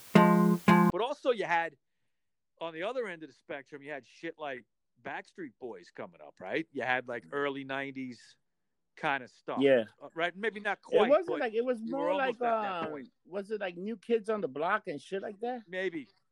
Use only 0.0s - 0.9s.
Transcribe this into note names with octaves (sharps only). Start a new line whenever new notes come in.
F3 G#3
F3 G#3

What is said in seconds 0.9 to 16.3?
But also you had on the other end of the spectrum, you had shit like Backstreet Boys coming up, right? You had like early '90s kind of stuff. Yeah. Uh, right. Maybe not quite. It wasn't like it was more like um, was it like New Kids on the Block and shit like that? Maybe